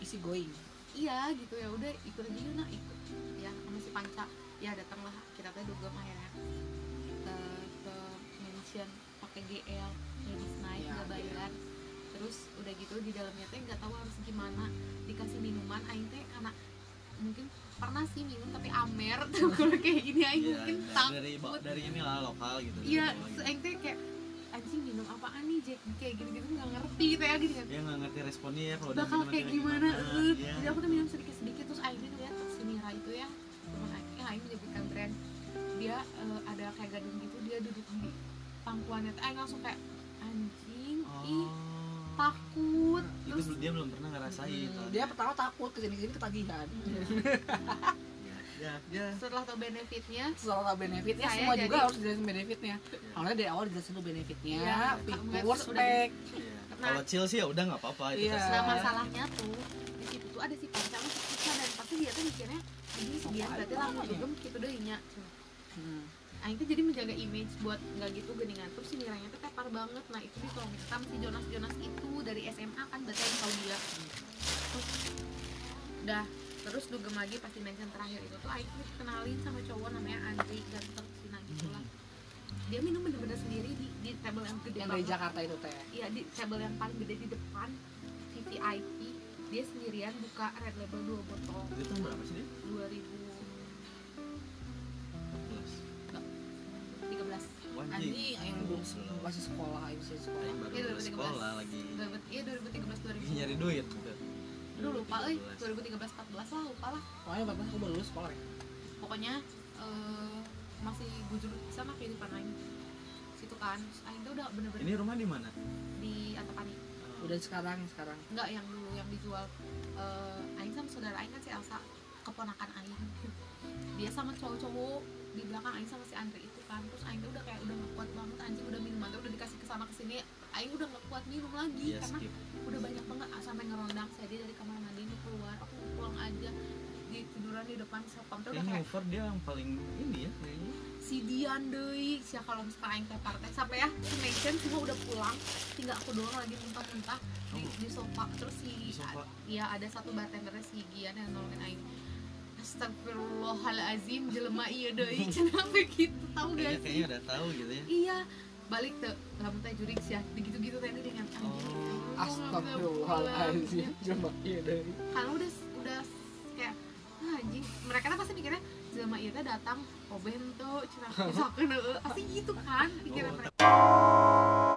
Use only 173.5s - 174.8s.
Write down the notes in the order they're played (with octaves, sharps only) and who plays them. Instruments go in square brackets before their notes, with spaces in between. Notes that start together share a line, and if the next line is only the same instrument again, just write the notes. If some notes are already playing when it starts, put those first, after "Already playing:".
[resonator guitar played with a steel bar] G#2 [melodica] G#3 C#4 E4